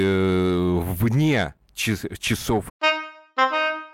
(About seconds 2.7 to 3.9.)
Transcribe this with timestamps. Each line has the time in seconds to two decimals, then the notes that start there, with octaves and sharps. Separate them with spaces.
2.83 D#4
3.38 C4
3.52 D#4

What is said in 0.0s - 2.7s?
э, вне часов